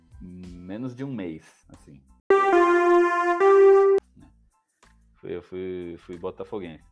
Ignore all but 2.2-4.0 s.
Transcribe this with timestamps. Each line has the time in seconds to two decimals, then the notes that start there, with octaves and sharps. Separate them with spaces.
2.30 G4
2.53 F4
3.40 G4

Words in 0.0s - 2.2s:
menos de um mês, assim.